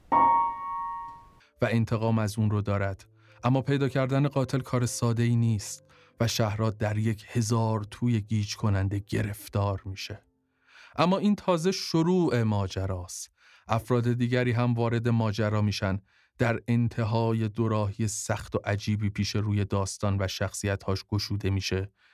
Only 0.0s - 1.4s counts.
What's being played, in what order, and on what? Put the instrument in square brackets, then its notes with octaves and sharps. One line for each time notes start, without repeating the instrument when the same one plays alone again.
[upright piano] A#5 C#6